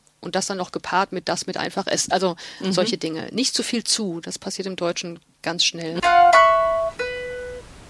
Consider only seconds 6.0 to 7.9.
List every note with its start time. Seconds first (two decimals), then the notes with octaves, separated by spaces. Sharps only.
6.03 F4 F5 F#5
6.33 E5 B5 C#6 F#6
6.99 B4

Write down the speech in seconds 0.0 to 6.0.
und das dann noch gepaart mit das mit einfach S. Also mhm. solche Dinge. Nicht zu viel zu. Das passiert im Deutschen ganz schnell.